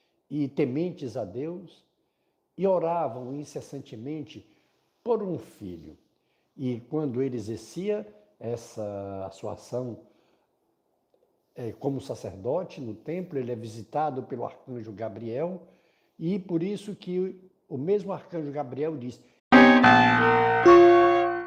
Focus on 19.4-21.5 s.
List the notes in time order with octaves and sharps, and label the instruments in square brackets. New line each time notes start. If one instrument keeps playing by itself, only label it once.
[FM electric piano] B3 G#5 [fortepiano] C4 D#4 G4 [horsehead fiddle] C#5
[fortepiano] A#1 [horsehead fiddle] A5
[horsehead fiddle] A#4
[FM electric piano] F4 C#6 [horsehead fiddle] C#5 F5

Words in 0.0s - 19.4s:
e tementes a Deus, e oravam incessantemente por um filho. E quando ele exercia essa sua ação é, como sacerdote no templo, ele é visitado pelo arcanjo Gabriel, e por isso que o mesmo arcanjo Gabriel diz: